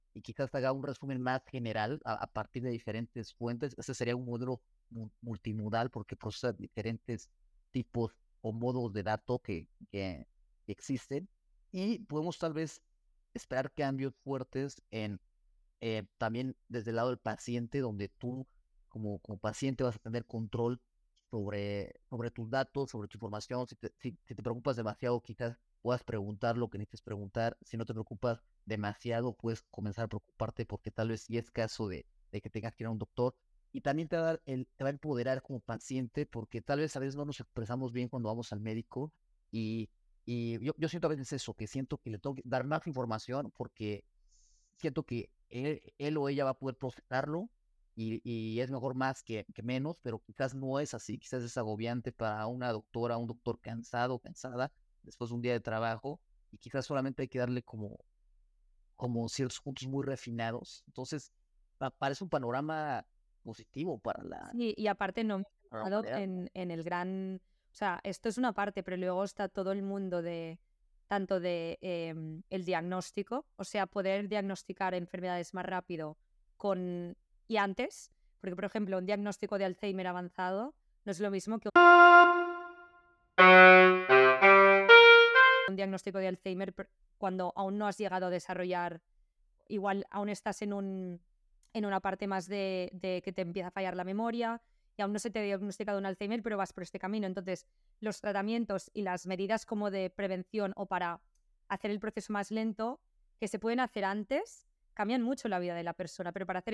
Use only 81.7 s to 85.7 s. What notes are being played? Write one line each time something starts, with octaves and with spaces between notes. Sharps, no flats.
F4
F#3
C3
G3
A#4
C5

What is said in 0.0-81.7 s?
y quizás haga un resumen más general a, partir de diferentes fuentes. Ese sería un modelo multimodal porque procesa diferentes tipos o modos de datos que existen y podemos tal vez esperar cambios fuertes en eh, también desde el lado del paciente, donde tú como, como paciente vas a tener control sobre, sobre tus datos, sobre tu información. Si te, si, te preocupas demasiado, quizás puedas preguntar lo que necesites preguntar. Si no te preocupas demasiado, puedes comenzar a preocuparte porque tal vez sí es caso de, de que tengas que ir a un doctor. Y también te va, a dar el, te va a empoderar como paciente porque tal vez a veces no nos expresamos bien cuando vamos al médico y, y yo, yo siento a veces eso, que siento que le tengo que dar más información porque siento que él, o ella va a poder procesarlo y, es mejor más que, que, menos, pero quizás no es así, quizás es agobiante para una doctora, un doctor cansado, cansada, después de un día de trabajo, y quizás solamente hay que darle como, como ciertos puntos muy refinados. Entonces, parece un panorama positivo para la... Sí, y aparte no en el gran... Sea, esto es una parte, pero luego está todo el mundo de tanto de em, el diagnóstico, o sea, poder diagnosticar enfermedades más rápido con y antes, porque por ejemplo, un diagnóstico de Alzheimer avanzado no es lo mismo que